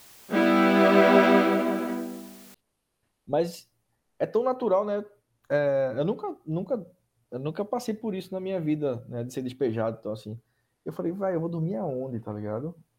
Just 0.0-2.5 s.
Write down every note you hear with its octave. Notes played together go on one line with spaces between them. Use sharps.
G3 B3 E4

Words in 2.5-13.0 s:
Mas é tão natural, né? É, eu nunca, nunca, eu nunca passei por isso na minha vida, né? De ser despejado, então assim. Eu falei, vai, eu vou dormir aonde, tá ligado?